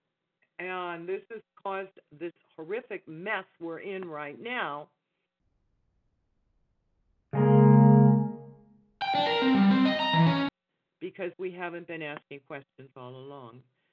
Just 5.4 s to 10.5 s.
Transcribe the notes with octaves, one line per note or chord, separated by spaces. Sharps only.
C#3 G#3 A#3
G5
D4
A#4
C4
G3
C4
D#5
A#5
E3
C#4